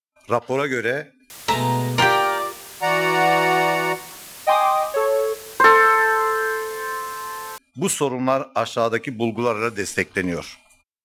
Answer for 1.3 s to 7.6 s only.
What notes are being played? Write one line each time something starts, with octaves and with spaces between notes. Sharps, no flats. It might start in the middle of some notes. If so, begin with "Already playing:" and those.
B2 G#3 A3 E5 A#5
A#3 F4 G4 A#4 D5 G5
E3 F#4 D5 F#5 A#5
D#5 G5 G#5 C6 D6 D#6
A4 C#5
A4 C5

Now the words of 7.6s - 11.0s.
bu sorunlar aşağıdaki bulgularla destekleniyor.